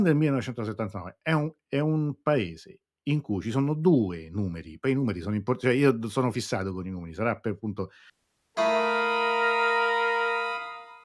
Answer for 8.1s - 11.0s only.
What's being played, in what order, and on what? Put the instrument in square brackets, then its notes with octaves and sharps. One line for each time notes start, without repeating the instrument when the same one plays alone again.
[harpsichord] A3 E4 [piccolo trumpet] A#4 [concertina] F5 B5 D#6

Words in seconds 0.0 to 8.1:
del 1979 è un, è un paese in cui ci sono due numeri, poi i numeri sono importanti, cioè io sono fissato con i numeri, sarà per appunto